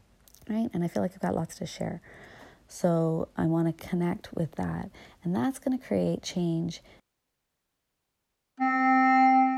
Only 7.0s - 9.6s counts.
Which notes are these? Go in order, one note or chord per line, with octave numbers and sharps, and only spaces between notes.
C4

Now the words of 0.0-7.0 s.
right? And I feel like I've got lots to share. So I want to connect with that. And that's going to create change